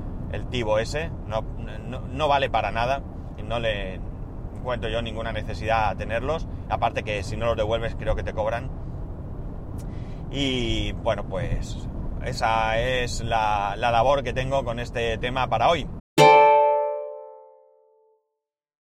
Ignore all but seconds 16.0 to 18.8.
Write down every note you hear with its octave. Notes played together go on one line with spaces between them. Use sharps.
A4 C5 D5 G5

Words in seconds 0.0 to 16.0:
el Tivo ese. No, no, vale para nada. No le encuentro yo ninguna necesidad a tenerlos. Aparte que si no los devuelves creo que te cobran. Y bueno, pues esa es la, la labor que tengo con este tema para hoy.